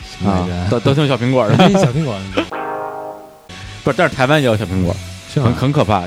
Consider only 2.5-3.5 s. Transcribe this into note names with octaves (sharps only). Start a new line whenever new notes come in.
G#2 C3 D#3